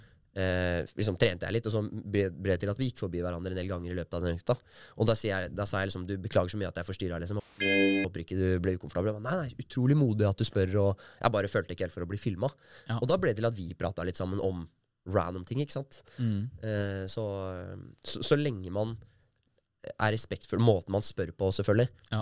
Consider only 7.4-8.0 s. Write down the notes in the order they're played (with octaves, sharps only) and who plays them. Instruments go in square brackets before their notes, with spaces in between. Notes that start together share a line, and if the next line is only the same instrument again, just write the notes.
[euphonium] G2 [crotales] G#6 C7 D#7 G7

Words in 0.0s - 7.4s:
eh, liksom trente jeg litt, og så ble det til at vi gikk forbi hverandre en del ganger i løpet av den økta. Og da, jeg, da sa jeg liksom du beklager så mye at jeg forstyrra, liksom,